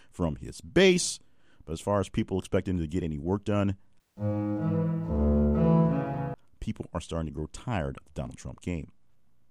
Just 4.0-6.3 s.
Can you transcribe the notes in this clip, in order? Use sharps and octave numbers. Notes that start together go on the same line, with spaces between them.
G#2
E3
D2
E3
C#3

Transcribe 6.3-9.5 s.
people are starting to grow tired of the Donald Trump game.